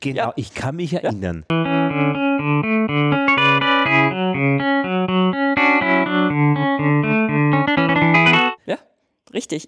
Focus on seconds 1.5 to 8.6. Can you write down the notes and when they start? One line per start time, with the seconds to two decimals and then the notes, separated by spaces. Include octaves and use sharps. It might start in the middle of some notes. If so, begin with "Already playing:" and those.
Already playing: E3
1.65 C#4
1.90 D3
2.15 C#4
2.39 D3
2.63 A3
2.89 D3
3.12 C#4
3.28 C#5
3.37 C#3 B4 D5
3.61 C#4 B4 D5
3.86 C#3 E4 G#4
4.11 F#3
4.34 C#3
4.60 C#4
4.84 F#3
5.08 F#3
5.33 C#4
5.57 C#4 D4 F#4
5.81 F#3 C#4 E4
6.06 F#3 D4
6.30 D3
6.56 C#4
6.79 D3
7.04 A3
7.29 D3
7.53 C#4
7.68 D4
7.77 E3 C#4
7.89 C#4
7.96 D4
8.02 E3
8.14 E4 G#4
8.26 B3 B4
8.33 F#4 A4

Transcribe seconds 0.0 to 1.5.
Genau, Ja. ich kann mich erinnern.